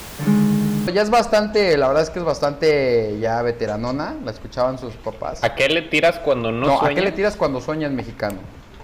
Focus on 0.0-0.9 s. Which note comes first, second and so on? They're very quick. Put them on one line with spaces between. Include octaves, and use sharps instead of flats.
D3 D#3 G#3